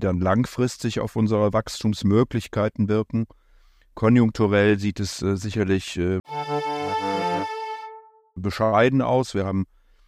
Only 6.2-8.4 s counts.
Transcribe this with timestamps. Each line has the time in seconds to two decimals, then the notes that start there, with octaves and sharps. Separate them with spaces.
6.29 D3 A4
6.46 D3
6.63 D3
6.80 G2
6.97 G2
7.13 F3
7.30 G2